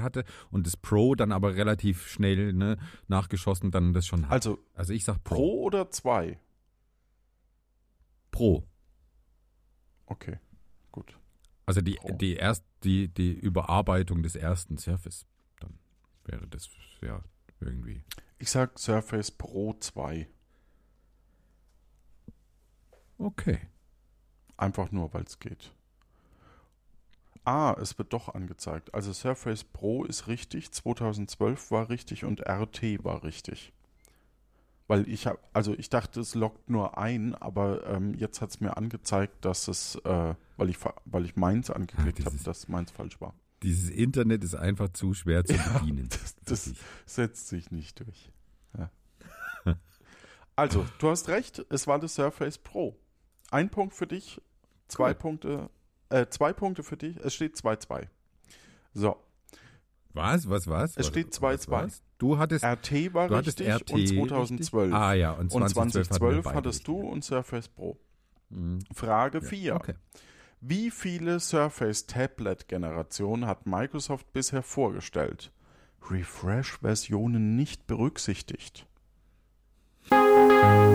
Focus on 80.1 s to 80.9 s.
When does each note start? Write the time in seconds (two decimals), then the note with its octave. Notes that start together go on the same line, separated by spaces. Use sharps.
80.11 C4 G#4
80.37 C4
80.50 G#4
80.62 G#2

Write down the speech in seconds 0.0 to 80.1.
hatte und das Pro dann aber relativ schnell ne, nachgeschossen dann das schon hat. Also Also ich sag Pro. Pro oder 2? Pro. Okay, gut. Also die, Pro. die erst, die, die Überarbeitung des ersten Surface, dann wäre das ja irgendwie. Ich sag Surface Pro 2. Okay. Einfach nur, weil es geht. Ah, es wird doch angezeigt. Also Surface Pro ist richtig, 2012 war richtig und RT war richtig. Weil ich habe, also ich dachte, es lockt nur ein, aber ähm, jetzt hat es mir angezeigt, dass es, äh, weil ich weil ich meins angeklickt Ah, habe, dass meins falsch war. Dieses Internet ist einfach zu schwer zu bedienen. Das, das setzt sich nicht durch. Ja. also, du hast recht, es war das Surface Pro. Ein Punkt für dich, zwei Cool. Punkte, äh, zwei Punkte für dich, es steht 2-2. So, Was? Was? Was? Es steht 2-2. Was, was? Du hattest, RT war du hattest richtig RT und 2012. Richtig? Ah ja, und Und 2012, 2012 hatten wir hattest beide du und Surface Pro. Frage 4. Okay. Wie viele Surface Tablet Generationen hat Microsoft bisher vorgestellt? Refresh-Versionen nicht berücksichtigt.